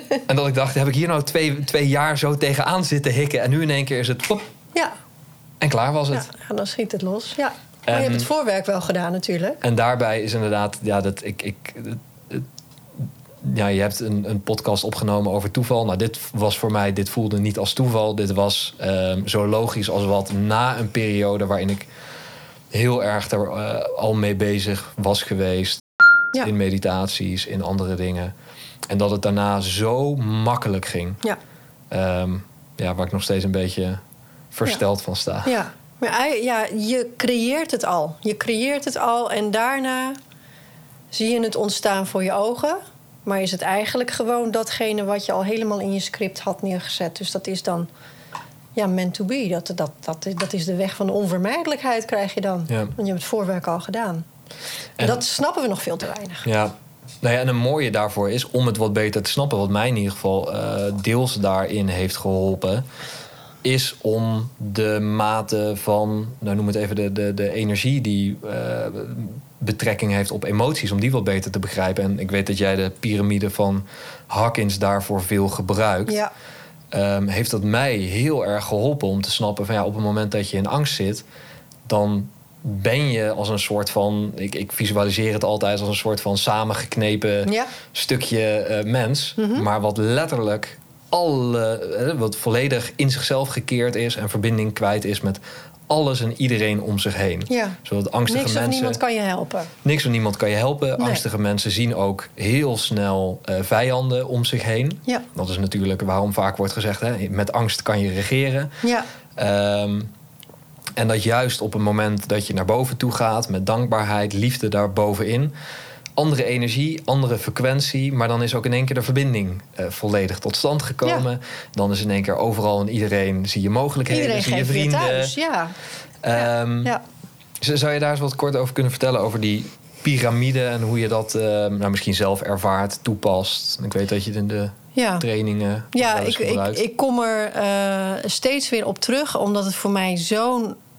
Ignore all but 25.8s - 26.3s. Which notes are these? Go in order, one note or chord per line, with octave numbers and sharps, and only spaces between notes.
F6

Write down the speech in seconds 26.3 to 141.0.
Ja. In meditaties, in andere dingen. En dat het daarna zo makkelijk ging. Ja, Ehm, ja, waar ik nog steeds een beetje versteld van sta. ja. Maar ja, je creëert het al. Je creëert het al en daarna zie je het ontstaan voor je ogen. Maar is het eigenlijk gewoon datgene wat je al helemaal in je script had neergezet. Dus dat is dan ja, meant to be. Dat, dat, dat, dat is de weg van de onvermijdelijkheid krijg je dan. Ja. Want je hebt het voorwerk al gedaan. En En- dat snappen we nog veel te weinig. Ja. Nou ja, en een mooie daarvoor is om het wat beter te snappen, wat mij in ieder geval eh, deels daarin heeft geholpen, is om de mate van, nou noem het even de, de, de energie die eh, betrekking heeft op emoties, om die wat beter te begrijpen. En ik weet dat jij de piramide van Hawkins daarvoor veel gebruikt. Ja, Ehm, heeft dat mij heel erg geholpen om te snappen van ja, op het moment dat je in angst zit, dan ben je als een soort van, ik, ik visualiseer het altijd als een soort van samengeknepen Ja. stukje eh, mens, maar wat letterlijk alle, eh, wat volledig in zichzelf gekeerd is en verbinding kwijt is met alles en iedereen om zich heen. Ja. Zodat angstige niks of mensen. niemand kan je helpen. Niks of niemand kan je helpen. Nee. Angstige mensen zien ook heel snel eh, vijanden om zich heen. Ja. Dat is natuurlijk waarom vaak wordt gezegd: hè, met angst kan je regeren. Ja, Ehm, en dat juist op het moment dat je naar boven toe gaat, met dankbaarheid, liefde daarbovenin, andere energie, andere frequentie, maar dan is ook in één keer de verbinding eh, volledig tot stand gekomen. Dan is in één keer overal en iedereen zie je mogelijkheden, iedereen zie je vrienden. thuis. Ja. Ehm, ja. Z- Zou je daar eens wat kort over kunnen vertellen over die piramide en hoe je dat eh, nou, misschien zelf ervaart, toepast? Ik weet dat je het in de Ja. trainingen Ja, ik, ik kom er eh, steeds weer op terug, omdat het voor mij zo'n